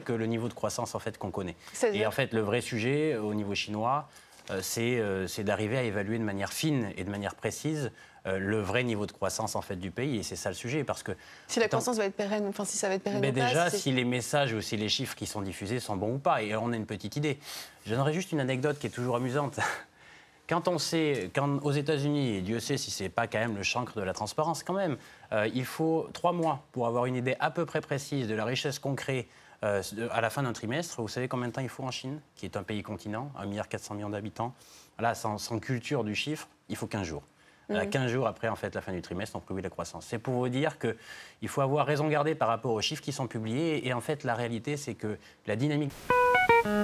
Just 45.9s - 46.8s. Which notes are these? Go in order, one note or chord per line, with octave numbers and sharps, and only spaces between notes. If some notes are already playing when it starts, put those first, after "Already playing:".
B4
F#5
A#4
G#3